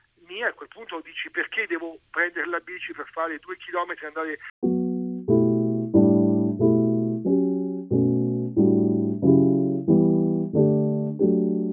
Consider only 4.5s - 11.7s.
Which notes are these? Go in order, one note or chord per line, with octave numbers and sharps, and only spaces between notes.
F#3 B3 F#4
B2 A3 E4 G4
A2 G3 D4
B2 A3 E4 G4
F#3 C#4 G4
B2 A3 C#4
A2 G3 D4 F#4
C#3 F#3 C#4 E4 G4
E3 G3 B3
D3 A3 D4 G4
F#3 A3 D4 G4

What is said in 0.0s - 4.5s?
mia, a quel punto dici perché devo prendere la bici per fare due chilometri, andare